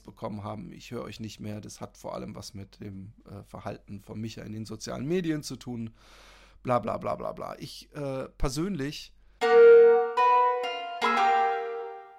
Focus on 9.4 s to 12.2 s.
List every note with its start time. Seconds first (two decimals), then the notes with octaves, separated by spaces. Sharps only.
9.41 A#3 A#4 F#5
10.17 F#4 B4
10.63 F4
11.02 A#3 G#4 C6 E6
11.17 G4 A#4 F5 G5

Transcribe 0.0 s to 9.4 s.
bekommen haben, ich höre euch nicht mehr, das hat vor allem was mit dem äh, Verhalten von Micha in den sozialen Medien zu tun, bla bla bla bla bla. Ich äh, persönlich,